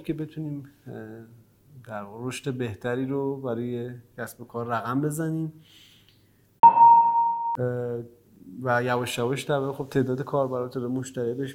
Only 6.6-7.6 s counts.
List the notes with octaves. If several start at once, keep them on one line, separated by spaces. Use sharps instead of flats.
A#5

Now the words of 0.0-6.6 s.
که بتونیم در رشد بهتری رو برای کسب و کار رقم بزنیم.